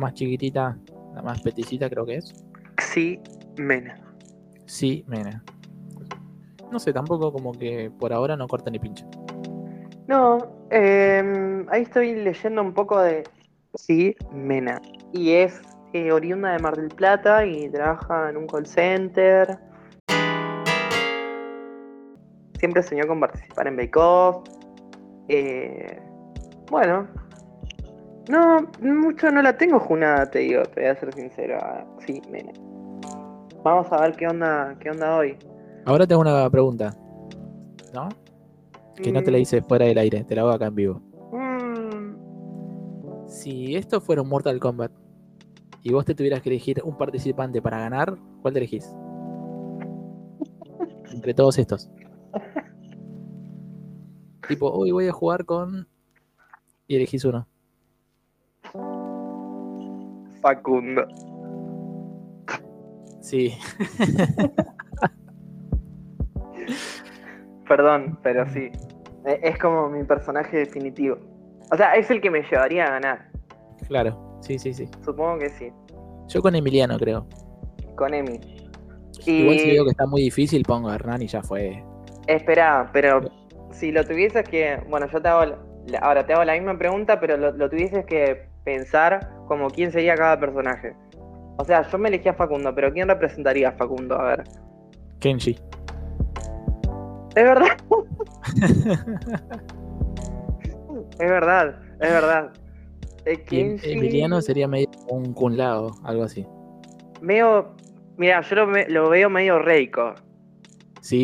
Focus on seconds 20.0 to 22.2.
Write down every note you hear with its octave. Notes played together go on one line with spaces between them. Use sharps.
E3 G3 G#3 D4 G#4 B4
G3 B3 G#4 A#4 E5
A#3 C#4 G#4 F5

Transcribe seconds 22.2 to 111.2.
Siempre soñó con participar en Bake Off. Eh, bueno. No, mucho no la tengo junada, te digo, te voy a ser sincero. Sí, Mena. Vamos a ver qué onda, qué onda hoy. Ahora tengo una pregunta. ¿No? Que no te la hice fuera del aire, te la hago acá en vivo. mm, Si esto fuera un Mortal Kombat y vos te tuvieras que elegir un participante para ganar, ¿cuál te elegís? Entre todos estos. Tipo, hoy voy a jugar con. Y elegís uno. Facundo. Sí, Perdón, pero sí. E- Es como mi personaje definitivo. O sea, es el que me llevaría a ganar. claro. Sí, sí, sí. Supongo que sí. Yo con Emiliano, creo. Con Emi. Igual si Y- veo que está muy difícil, pongo a Hernán y ya fue. Espera, pero si lo tuvieses que. Bueno, yo te hago. Ahora te hago la misma pregunta, pero lo, lo tuvieses que pensar como quién sería cada personaje. O sea, yo me elegí a Facundo, pero ¿quién representaría a Facundo? A ver. Kenji. Es verdad. es verdad, es verdad. Kenshi- Emiliano sería medio un Kun Lao, algo así. Medio. Mira, yo lo, me- lo veo medio Reiko. Sí,